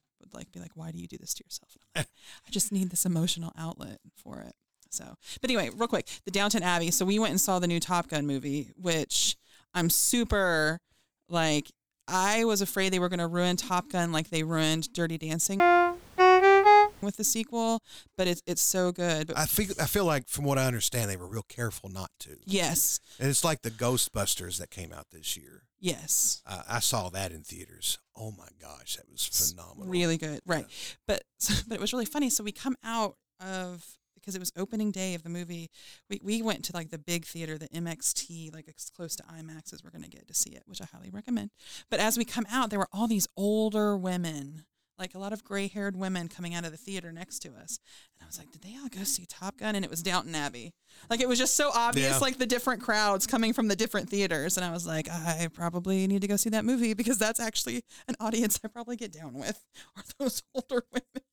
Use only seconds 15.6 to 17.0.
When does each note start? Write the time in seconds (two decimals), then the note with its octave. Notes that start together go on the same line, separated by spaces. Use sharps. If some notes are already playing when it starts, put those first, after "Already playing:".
Already playing: F4
16.19 F#4
16.42 G4
16.65 G#4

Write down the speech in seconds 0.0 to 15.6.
would like be like, "Why do you do this to yourself?" And I'm like, I just need this emotional outlet for it. So, but anyway, real quick, the Downton Abbey. So we went and saw the new Top Gun movie, which I'm super like. I was afraid they were going to ruin Top Gun like they ruined Dirty Dancing